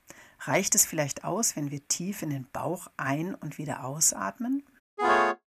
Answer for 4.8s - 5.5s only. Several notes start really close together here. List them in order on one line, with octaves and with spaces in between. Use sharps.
G#4 B3 F4 A3 C#5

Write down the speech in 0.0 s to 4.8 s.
Reicht es vielleicht aus, wenn wir tief in den Bauch ein- und wieder ausatmen?